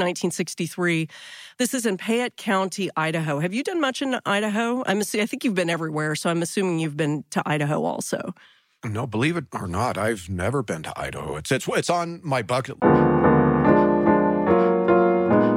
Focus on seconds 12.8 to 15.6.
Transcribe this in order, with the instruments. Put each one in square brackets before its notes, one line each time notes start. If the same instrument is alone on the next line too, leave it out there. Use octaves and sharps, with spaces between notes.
[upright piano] D#2 D3 F3 G#3 B3
D#2 D3 F3 G#3 B3
F3 G#3 D4
F3 G#3 D4
F#3 A#3 F4
F#3 A#3 F4
A#2 G#3 B3 D#4